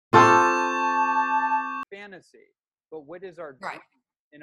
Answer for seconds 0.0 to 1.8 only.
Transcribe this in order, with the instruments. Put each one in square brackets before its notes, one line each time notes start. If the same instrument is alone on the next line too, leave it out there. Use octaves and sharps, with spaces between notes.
[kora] C4 F4 A4 [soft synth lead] A5 [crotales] C#6 D6 G6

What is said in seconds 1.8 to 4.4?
fantasy, but what is our dream? Right. And